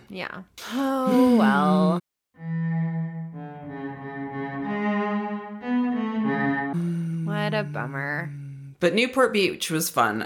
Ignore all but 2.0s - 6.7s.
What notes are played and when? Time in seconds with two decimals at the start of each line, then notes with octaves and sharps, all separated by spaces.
2.37 E3
3.33 D3
3.67 C#3
3.99 C#3
4.31 C#3
4.63 G#3
5.61 B3
5.94 A3
6.25 C#3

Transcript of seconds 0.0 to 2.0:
yeah. Oh well.